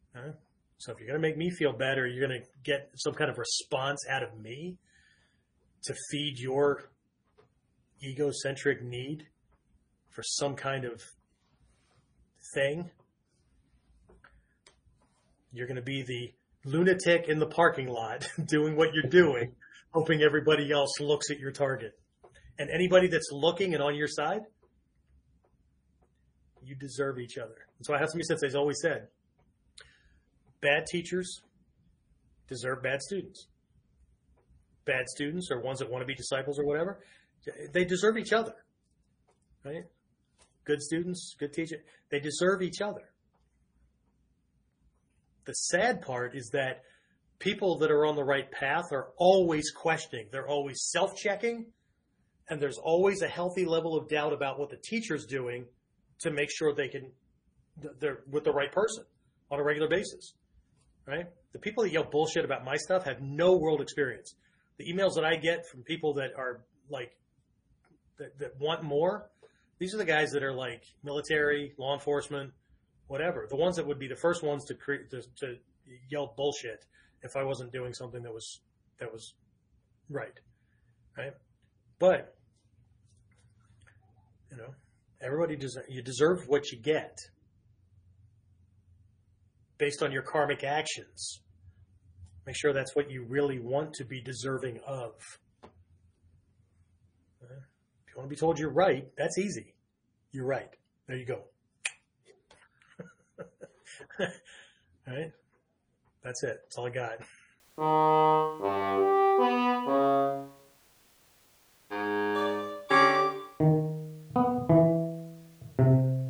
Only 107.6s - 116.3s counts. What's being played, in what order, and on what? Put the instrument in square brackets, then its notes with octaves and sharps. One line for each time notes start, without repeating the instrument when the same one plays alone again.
[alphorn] D#3
G2
G4
B3
C#3
[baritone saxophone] G#2
[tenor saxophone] D5
[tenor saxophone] D3 [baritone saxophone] C#4 [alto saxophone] G4 [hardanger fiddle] D6
[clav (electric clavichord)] D#3
B3
E3
C3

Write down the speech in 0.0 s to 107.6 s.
So if you're going to make me feel better, you're going to get some kind of response out of me to feed your egocentric need for some kind of thing. You're going to be the lunatic in the parking lot doing what you're doing, hoping everybody else looks at your target. And anybody that's looking and on your side, you deserve each other. That's why Hatsumi Sensei's always said, bad teachers deserve bad students. Bad students or ones that want to be disciples or whatever, they deserve each other. Right? Good students, good teachers, they deserve each other. The sad part is that people that are on the right path are always questioning. They're always self-checking and there's always a healthy level of doubt about what the teacher's doing to make sure they can, they're with the right person on a regular basis right? The people that yell bullshit about my stuff have no world experience. The emails that I get from people that are like, that, that want more, these are the guys that are like military, law enforcement, whatever. The ones that would be the first ones to create, to, to yell bullshit if I wasn't doing something that was, that was right. Right. But, you know, everybody deserves, you deserve what you get based on your karmic actions. Make sure that's what you really want to be deserving of. If you want to be told you're right, that's easy. You're right. There you go. all right? That's it. That's all I got.